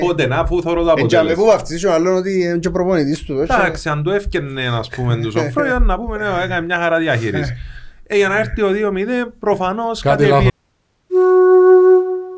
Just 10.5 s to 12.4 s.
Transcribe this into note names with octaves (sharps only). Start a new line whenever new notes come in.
F#4